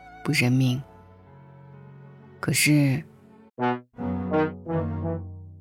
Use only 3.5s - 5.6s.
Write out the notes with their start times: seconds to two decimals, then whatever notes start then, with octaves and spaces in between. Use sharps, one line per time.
3.60 B2
3.96 F#2 C#3 F#3 B3
4.32 D#3
4.67 F#2 D#3 E3 A#3
5.04 E3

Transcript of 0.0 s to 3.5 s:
不认命。可是，